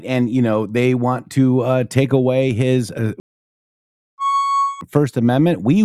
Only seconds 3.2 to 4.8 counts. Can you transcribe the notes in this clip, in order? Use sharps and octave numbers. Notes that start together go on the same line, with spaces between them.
C#6